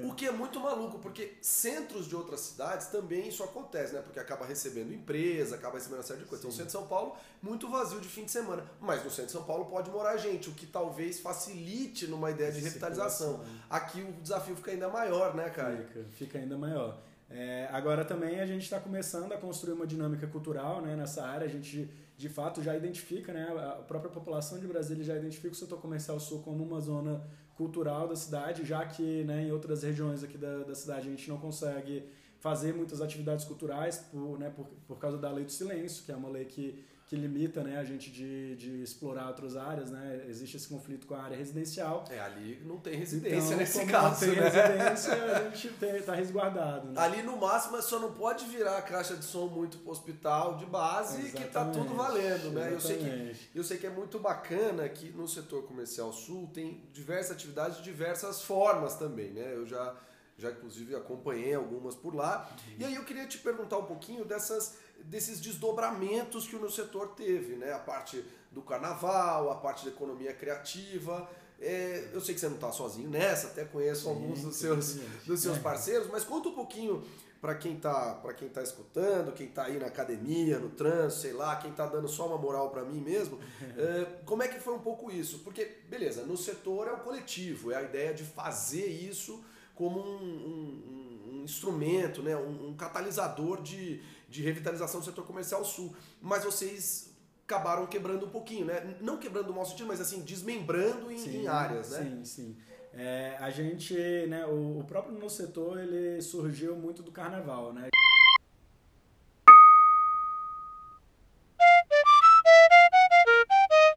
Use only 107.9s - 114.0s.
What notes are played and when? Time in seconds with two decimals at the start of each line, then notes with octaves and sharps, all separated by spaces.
107.93 C6
109.48 D#6 C#7
111.60 F5
111.91 D5
112.05 D6
112.22 E6
112.45 E5
112.70 F5
112.93 F#5
113.10 F5
113.26 A#4
113.50 G5
113.70 D#5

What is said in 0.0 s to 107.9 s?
O que é muito maluco, porque centros de outras cidades também isso acontece, né? Porque acaba recebendo empresa, acaba recebendo uma série de coisas. Então, o centro de São Paulo, muito vazio de fim de semana. Mas no centro de São Paulo pode morar gente, o que talvez facilite numa ideia de revitalização. circulação. Aqui o desafio fica ainda maior, né, Caio? Fica, fica ainda maior. É, agora também a gente está começando a construir uma dinâmica cultural né, nessa área. A gente de fato já identifica, né, a própria população de Brasília já identifica o setor comercial sul como uma zona cultural da cidade, já que né, em outras regiões aqui da, da cidade a gente não consegue fazer muitas atividades culturais por, né, por, por causa da lei do silêncio, que é uma lei que, que limita né, a gente de, de explorar outras áreas. Né? Existe esse conflito com a área residencial. É, ali não tem residência Então, nesse caso, não tem né? residência, a gente está resguardado. Né? Ali no máximo só não pode virar a caixa de som muito pro hospital de base que tá Exatamente, tudo valendo, né? Eu sei, que, eu sei que é muito bacana que no setor comercial sul tem diversas atividades de diversas formas também, né? Eu já, já inclusive acompanhei algumas por lá. E aí eu queria te perguntar um pouquinho dessas, desses desdobramentos que o meu setor teve, né? A parte do carnaval, a parte da economia criativa. É, eu sei que você não está sozinho nessa, até conheço Sim, alguns dos seus, dos seus É. parceiros, mas conta um pouquinho para quem tá para quem tá escutando, quem tá aí na academia, no trânsito, sei lá, quem tá dando só uma moral para mim mesmo, é, como é que foi um pouco isso? Porque beleza, no setor é o coletivo, é a ideia de fazer isso como um, um- um instrumento, né, um, um catalisador de, de revitalização do setor comercial sul. Mas vocês acabaram quebrando um pouquinho, né? Não quebrando o mau sentido, mas assim, desmembrando em, em áreas, né? Sim, sim. É, a gente, né, o, o próprio no setor, ele surgiu muito do carnaval, né?